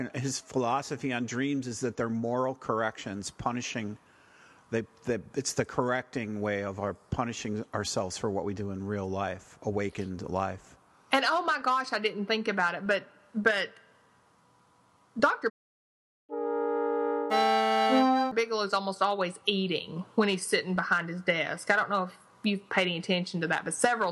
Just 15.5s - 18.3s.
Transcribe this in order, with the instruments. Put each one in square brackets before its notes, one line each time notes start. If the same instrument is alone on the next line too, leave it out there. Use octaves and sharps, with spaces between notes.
[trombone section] D4 G#4 A#4
[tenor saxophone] A3 [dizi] G5
[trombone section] C4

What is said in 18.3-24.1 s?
Bigelow is almost always eating when he's sitting behind his desk. I don't know if you've paid any attention to that, but several